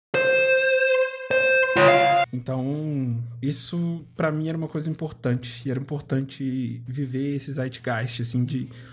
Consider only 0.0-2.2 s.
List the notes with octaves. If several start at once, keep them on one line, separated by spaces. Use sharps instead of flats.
C5
C5
F4 C#5
F5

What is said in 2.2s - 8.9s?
Então, isso para mim era uma coisa importante. E era importante viver esse zeitgeist, assim, de